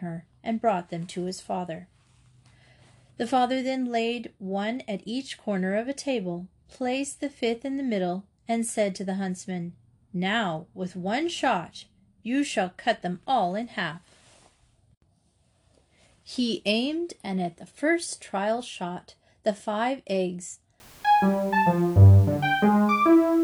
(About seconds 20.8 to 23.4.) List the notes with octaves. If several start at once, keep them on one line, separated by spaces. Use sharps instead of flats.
G#5
G3
A5
F3
G2
D3
G5
G#3
D6
E4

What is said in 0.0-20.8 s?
her, and brought them to his father. The father then laid one at each corner of a table, placed the fifth in the middle, and said to the huntsman, Now, with one shot, you shall cut them all in half. He aimed, and at the first trial shot the five eggs